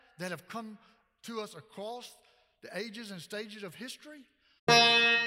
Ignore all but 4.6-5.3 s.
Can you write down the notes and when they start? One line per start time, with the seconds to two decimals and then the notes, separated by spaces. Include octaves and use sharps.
4.68 A#3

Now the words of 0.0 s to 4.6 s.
that have come to us across the ages and stages of history,